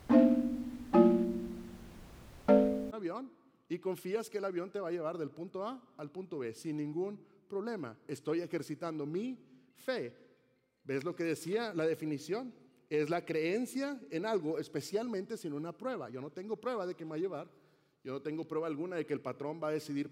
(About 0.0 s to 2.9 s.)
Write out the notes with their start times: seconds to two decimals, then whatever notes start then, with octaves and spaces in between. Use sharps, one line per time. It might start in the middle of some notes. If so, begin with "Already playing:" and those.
0.10 A#3 B3 D4 D#4 C5 E5
0.93 F#3 A3 A#3 E4 F4 D5
2.48 G#3 C4 A4 B4 D5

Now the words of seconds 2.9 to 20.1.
avión y confías que el avión te va a llevar del punto A al punto B sin ningún problema. Estoy ejercitando mi fe. ¿Ves lo que decía la definición? Es la creencia en algo, especialmente sin una prueba. Yo no tengo prueba de que me va a llevar, yo no tengo prueba alguna de que el patrón va a decidir